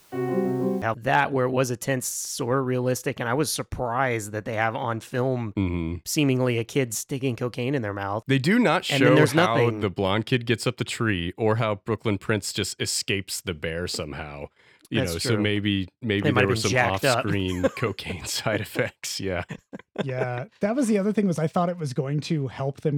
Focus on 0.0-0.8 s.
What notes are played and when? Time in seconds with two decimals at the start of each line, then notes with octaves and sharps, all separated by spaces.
0.12 C3 F#4
0.28 G3 C4 F#4
0.43 C3
0.59 G3 C4